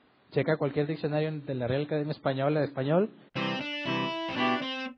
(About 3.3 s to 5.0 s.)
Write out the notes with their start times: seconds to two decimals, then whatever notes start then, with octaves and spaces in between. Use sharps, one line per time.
3.35 C2 C3 E3 C4
3.61 D4
3.86 C2 C3 E3 E4
4.29 C4
4.36 B2 B3 D4 E4 G4
4.62 C4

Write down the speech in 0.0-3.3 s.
Checa cualquier diccionario de la Real Academia Española de español